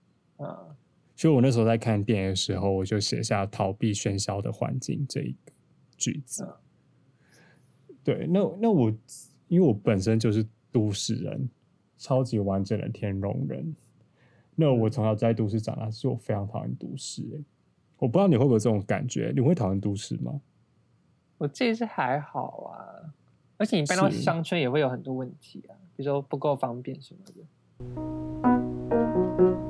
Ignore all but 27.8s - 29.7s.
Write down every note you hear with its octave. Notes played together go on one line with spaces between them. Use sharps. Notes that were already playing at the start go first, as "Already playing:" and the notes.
Already playing: B2
D#4
B2 B3
A#3 D#4
F#3
C#2 F#3